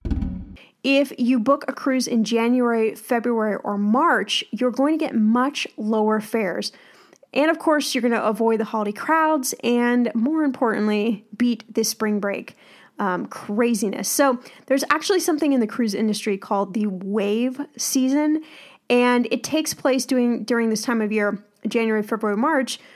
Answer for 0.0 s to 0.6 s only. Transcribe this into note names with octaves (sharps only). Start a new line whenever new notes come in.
E4
C#4
C4
F#3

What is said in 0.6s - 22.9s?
if you book a cruise in January, February, or March, you're going to get much lower fares. And of course, you're going to avoid the holiday crowds and, more importantly, beat this spring break um, craziness. So, there's actually something in the cruise industry called the wave season, and it takes place during, during this time of year, January, February, March,